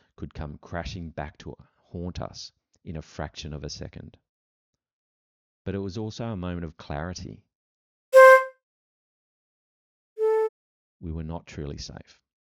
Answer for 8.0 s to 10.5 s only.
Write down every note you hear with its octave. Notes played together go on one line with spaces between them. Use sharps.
C5
A4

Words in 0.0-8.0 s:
could come crashing back to haunt us in a fraction of a second. But it was also a moment of clarity.